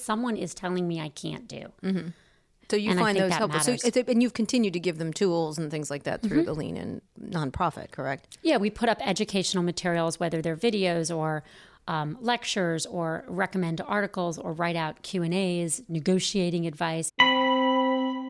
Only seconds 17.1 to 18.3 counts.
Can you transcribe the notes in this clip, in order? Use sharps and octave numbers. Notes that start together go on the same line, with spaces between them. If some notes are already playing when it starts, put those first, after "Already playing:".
C4 B5